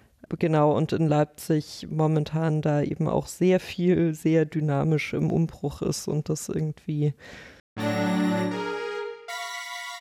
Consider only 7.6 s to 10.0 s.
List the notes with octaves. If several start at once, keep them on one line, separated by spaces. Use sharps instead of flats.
A2 F#3 D4 A#6
G#4 A#4
F5 B5 C#6 A#6 B6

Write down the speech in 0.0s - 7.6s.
Genau, und in Leipzig momentan da eben auch sehr viel, sehr dynamisch im Umbruch ist und das irgendwie